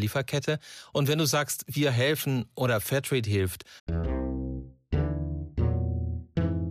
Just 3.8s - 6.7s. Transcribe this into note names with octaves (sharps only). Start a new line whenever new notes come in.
E2
C2 C3
D#2 D3 E3
E2 A#2 F#3
F2 G#2 E3